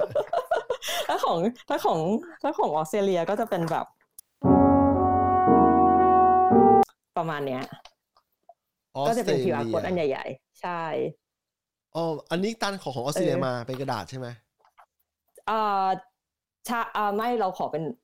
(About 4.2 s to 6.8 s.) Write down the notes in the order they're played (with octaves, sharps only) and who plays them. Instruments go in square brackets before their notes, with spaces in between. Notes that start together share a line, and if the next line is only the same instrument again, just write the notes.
[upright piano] F#1 E2 C#3 F#3 [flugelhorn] C#4
[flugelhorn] F#4
[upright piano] E2 C#3 F#3 A#3 E4
[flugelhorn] F#4
[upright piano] B1 A#2 A#3 [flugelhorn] G4